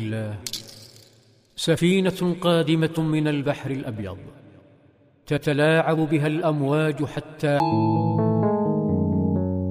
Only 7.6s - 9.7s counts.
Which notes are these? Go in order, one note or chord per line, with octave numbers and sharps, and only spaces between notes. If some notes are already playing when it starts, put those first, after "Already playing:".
Already playing: D#3 E4 G#5 A5
A2
E3
A3
G#3
D#3
F#2
F#2
F#3